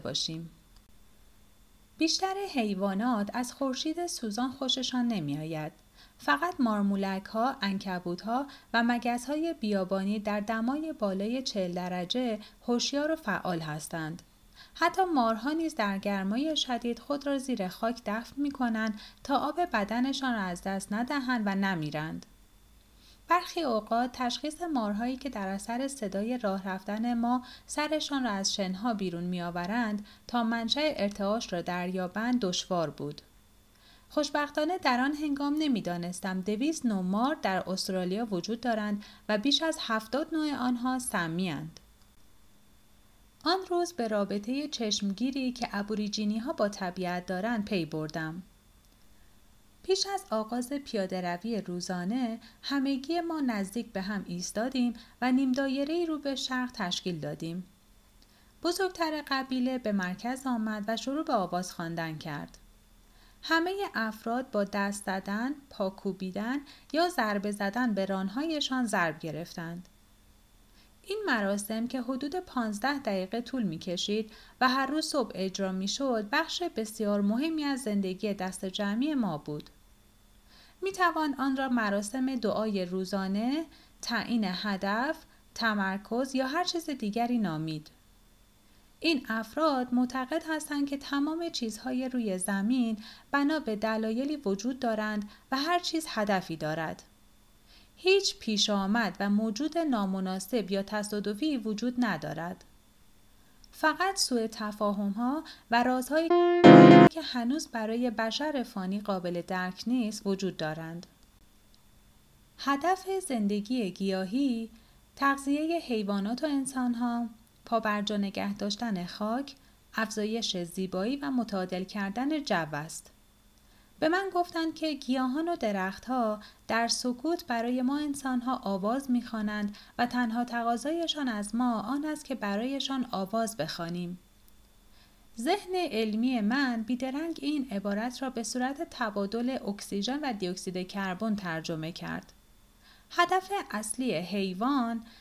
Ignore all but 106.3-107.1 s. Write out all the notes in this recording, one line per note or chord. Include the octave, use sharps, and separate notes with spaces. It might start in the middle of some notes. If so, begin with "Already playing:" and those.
Already playing: F4
C#3 E3 G#3 C4 D#4 F4
F4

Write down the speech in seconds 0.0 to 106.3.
باشیم. بیشتر حیوانات از خورشید سوزان خوششان نمیآید. فقط مارمولک ها، انکبوت ها و مگس های بیابانی در دمای بالای 40 درجه هوشیار و فعال هستند. حتی مارها نیز در گرمای شدید خود را زیر خاک دفن می کنند تا آب بدنشان را از دست ندهند و نمیرند. برخی اوقات تشخیص مارهایی که در اثر صدای راه رفتن ما سرشان را از شنها بیرون میآورند تا منشأ ارتعاش را دریابند دشوار بود. خوشبختانه در آن هنگام نمی‌دانستم دویست نوع مار در استرالیا وجود دارند و بیش از هفتاد نوع آنها سمیاند. آن روز به رابطه چشمگیری که ابوریجینی ها با طبیعت دارند پی بردم. پیش از آغاز پیاده روی روزانه همگی ما نزدیک به هم ایستادیم و نیم دایره رو به شرق تشکیل دادیم. بزرگتر قبیله به مرکز آمد و شروع به آواز خواندن کرد. همه افراد با دست زدن، پاکوبیدن یا ضربه زدن به رانهایشان ضرب گرفتند. این مراسم که حدود 15 دقیقه طول می کشید و هر روز صبح اجرا می شد بخش بسیار مهمی از زندگی دست جمعی ما بود. می توان آن را مراسم دعای روزانه، تعیین هدف، تمرکز یا هر چیز دیگری نامید. این افراد معتقد هستند که تمام چیزهای روی زمین بنا به دلایلی وجود دارند و هر چیز هدفی دارد. هیچ پیش آمد و موجود نامناسب یا تصادفی وجود ندارد. فقط سوء تفاهم ها و رازهایی